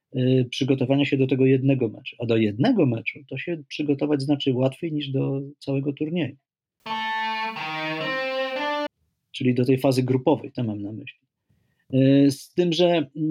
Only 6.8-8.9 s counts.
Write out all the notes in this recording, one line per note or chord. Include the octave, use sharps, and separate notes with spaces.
A3
D#3
C4
D4